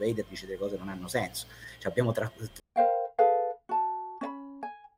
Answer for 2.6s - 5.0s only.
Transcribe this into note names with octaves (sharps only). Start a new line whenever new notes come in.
A#4 C5 F5 G5
G#4 A4 B4 F5
F#4 A5
C#4 D5 B5
G#5